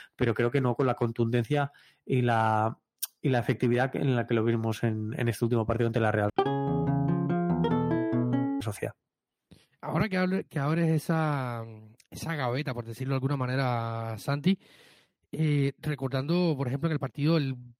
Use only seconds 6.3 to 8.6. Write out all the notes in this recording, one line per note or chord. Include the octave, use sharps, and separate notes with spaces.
G4
C#3 G#4
E2
C#3
F3
F3
E2
A#4
B2 A4
E4
B2
C#4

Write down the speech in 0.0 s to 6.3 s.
pero creo que no con la contundencia y la, y la efectividad en la que lo vimos en, este último partido ante la Real